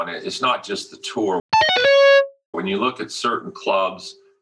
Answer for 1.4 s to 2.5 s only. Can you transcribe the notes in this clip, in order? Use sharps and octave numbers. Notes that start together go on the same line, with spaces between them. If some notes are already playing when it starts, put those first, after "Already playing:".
A5
D#5
F#5
B4
C#5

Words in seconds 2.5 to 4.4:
When you look at certain clubs,